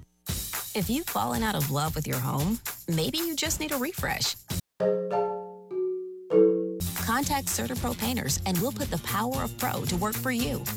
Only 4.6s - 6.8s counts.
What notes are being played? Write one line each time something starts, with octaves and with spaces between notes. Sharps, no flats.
F#3 G#4 C5 D#5
G#4 D5 F5 A5
F#4
F#3 E4 A4 B4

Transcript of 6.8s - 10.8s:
Contact CertaPro Painters and we'll put the power of pro to work for you.